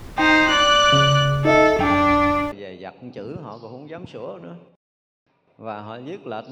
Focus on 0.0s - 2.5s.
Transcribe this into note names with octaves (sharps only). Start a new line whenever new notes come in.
D#4 C5 G5
D5 F#6
C#3
D#4 A4 D#5 E5
F#2 D4 G5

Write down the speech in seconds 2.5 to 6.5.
dè dặt chữ, họ cũng không dám sửa nữa. Và họ viết lệch